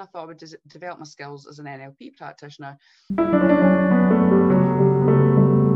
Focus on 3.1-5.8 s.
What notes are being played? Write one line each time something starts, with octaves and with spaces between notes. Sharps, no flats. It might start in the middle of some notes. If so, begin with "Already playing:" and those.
Already playing: G3
E4
F#3 D4
C#4
D4
F#3 C#4
F#3 B3
A3
G2
G3
C#3 F#3
C#3 G3
B3
C#3 A3
G3 A3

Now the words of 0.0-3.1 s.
I thought I would des- develop my skills as an NLP practitioner.